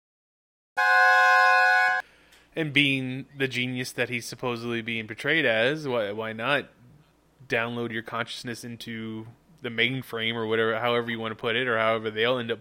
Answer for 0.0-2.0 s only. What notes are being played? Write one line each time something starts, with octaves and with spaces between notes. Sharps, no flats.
C5 F#5 G#5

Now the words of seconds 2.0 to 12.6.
And being the genius that he's supposedly being portrayed as, why why not download your consciousness into the mainframe or whatever, however you want to put it, or however they'll end up